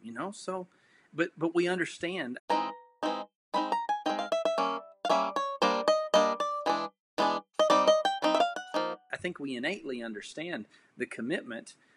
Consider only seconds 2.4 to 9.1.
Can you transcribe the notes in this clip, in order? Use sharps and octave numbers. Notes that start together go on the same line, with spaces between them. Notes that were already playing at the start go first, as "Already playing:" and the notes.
E3 G#3 C4 D#4 A#5
E3 G#3 C4 D#4
G#3 C4 D#4 B5
A#5
G#5
G#3 C4 D#4 G5
F5
E5
E5
G3 A#3 C#4
F5
G3 A#3 C#4 E5
C#5
G3 A#3 D4 C5
D#5
G3 A#3 D4 D#5
D5
E3 G#3 D4
E3 G#3 B3 D4
D#5
G3 C4 D#4 D5
D#5
G5
G3 C4 D#4
E5
F5
F#5
F3 A#3 D#4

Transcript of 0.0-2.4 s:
You know, so, but but we understand.